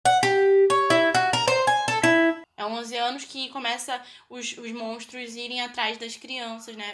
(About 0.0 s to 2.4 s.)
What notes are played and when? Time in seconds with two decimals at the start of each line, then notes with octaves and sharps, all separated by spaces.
0.05 F#5
0.23 G4
0.70 C#5
0.90 E4
1.15 F#4
1.33 A#4
1.48 C5
1.67 G#5
1.88 A4
2.03 E4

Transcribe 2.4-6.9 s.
É 11 anos que começa os, os monstros irem atrás das crianças, né?